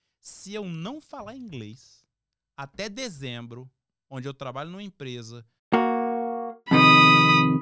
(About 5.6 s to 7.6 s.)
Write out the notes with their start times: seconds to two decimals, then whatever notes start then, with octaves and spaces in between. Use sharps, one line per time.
5.73 A#3 F#4
6.71 F2 C3 D#3 B5 D#6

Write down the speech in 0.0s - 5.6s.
Se eu não falar inglês até dezembro, onde eu trabalho numa empresa,